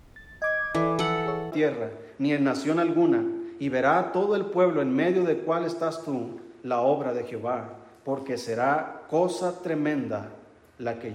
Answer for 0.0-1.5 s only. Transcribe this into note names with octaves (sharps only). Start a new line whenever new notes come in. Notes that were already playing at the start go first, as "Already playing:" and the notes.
A6
D#5 D6 G#6
E3 E4 A4 D5 D6
F3 A4 F#5 E6
G#4 C#5